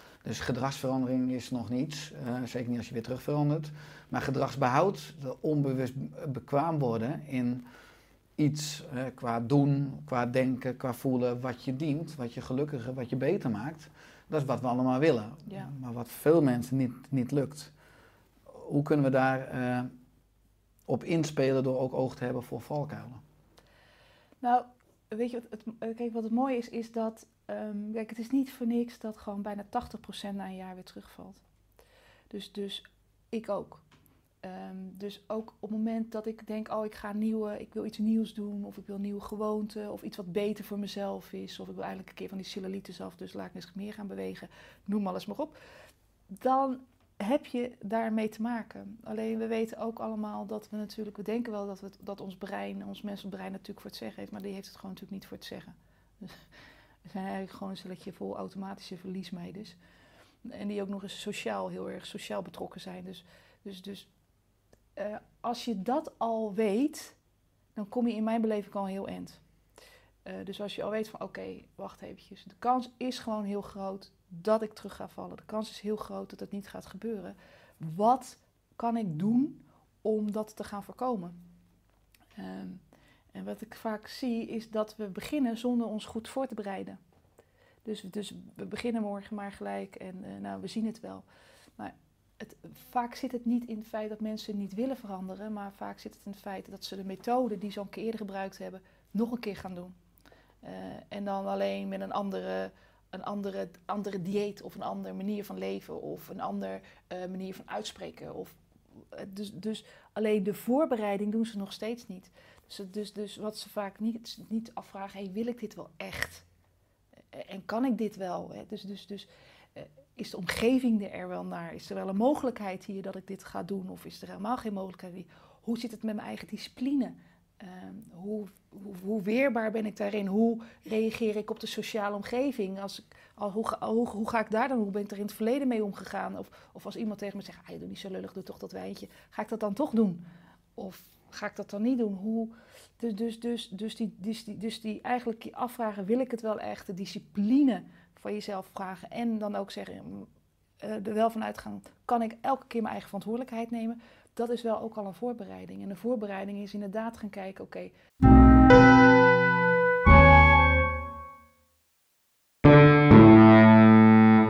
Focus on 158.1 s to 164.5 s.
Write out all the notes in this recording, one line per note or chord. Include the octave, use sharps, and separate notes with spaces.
B1 A2 C4 D#4
B2 F3 B4 A5
D#2 C4 C#5 G#5 A5 C#6
C5
D3
A2